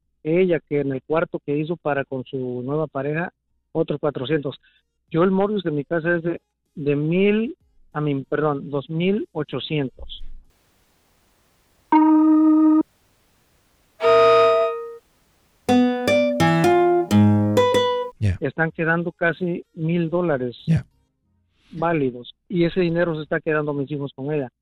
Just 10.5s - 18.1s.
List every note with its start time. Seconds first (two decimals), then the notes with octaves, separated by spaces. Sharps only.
11.92 D#4
14.01 A#4 E5 D#6
15.69 B3
16.07 D5
16.40 E3
16.64 F4
17.11 G#2
17.57 B4
17.74 B4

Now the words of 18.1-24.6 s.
Están quedando casi mil dólares válidos y ese dinero se está quedando mis hijos con ella.